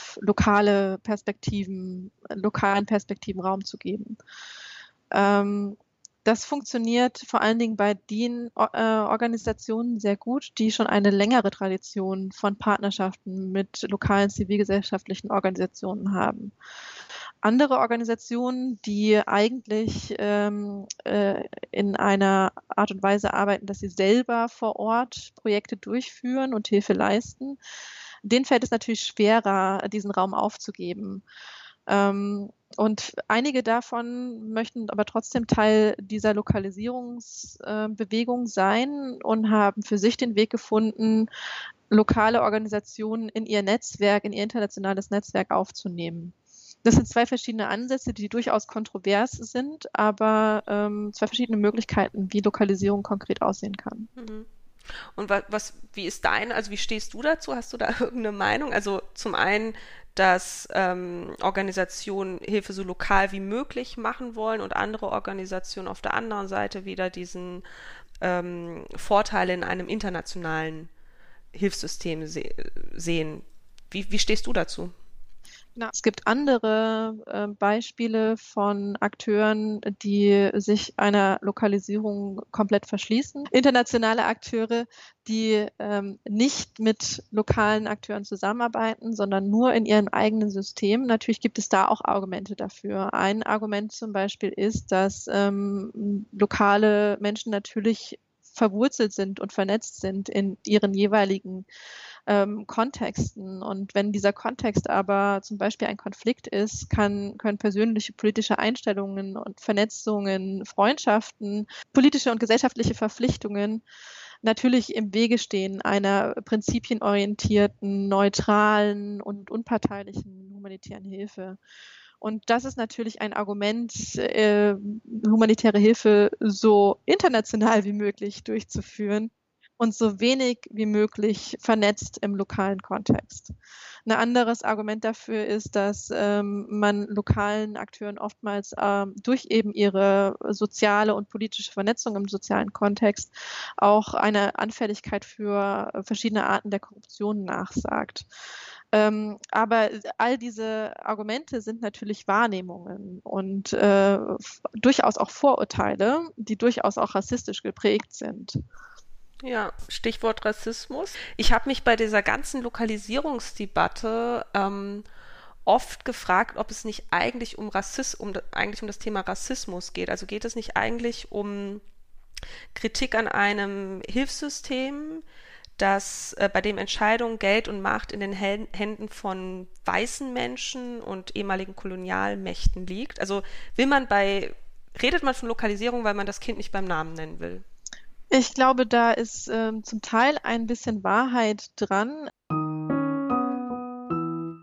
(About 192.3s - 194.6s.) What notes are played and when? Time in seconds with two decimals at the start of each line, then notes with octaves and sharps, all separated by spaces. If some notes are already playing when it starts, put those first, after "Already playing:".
192.50 D#3 D#6
192.90 C#4
193.30 B3 D#6
193.70 B3
194.10 E3 E6